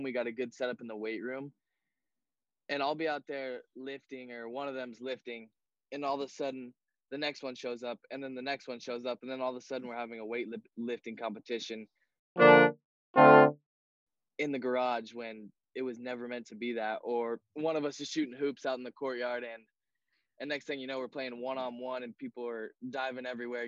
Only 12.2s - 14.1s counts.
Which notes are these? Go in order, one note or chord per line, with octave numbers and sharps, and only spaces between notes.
D3 F3 A#3 D4
D3 A3 C4 F4